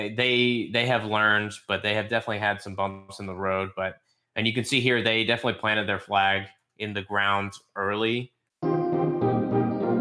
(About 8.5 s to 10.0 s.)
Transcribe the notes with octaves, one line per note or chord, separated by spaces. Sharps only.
D#3 C4 F4 G4
D#3 C4 G4
A#2 G3 C4 D#4 G4
A#2 G3 D#4 G4
D#4
G3 A#3 C4 F4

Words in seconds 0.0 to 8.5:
they they have learned, but they have definitely had some bumps in the road. But and you can see here they definitely planted their flag in the ground early.